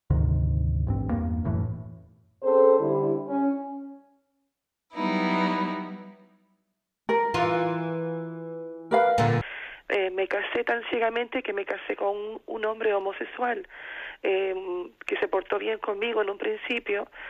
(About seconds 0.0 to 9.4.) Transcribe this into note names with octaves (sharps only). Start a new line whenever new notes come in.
D2 G#2 C3 D#3
A1 G2 C4
E2 G2 A#3
D#1 F#2 A2 E3
C4 C#4 G#4 A4 C5
D3 G3 E4
C#4
F#3 G3 B3 D#4 E4
A#4
E3 F4
A#4 B4 F5
A#2 D3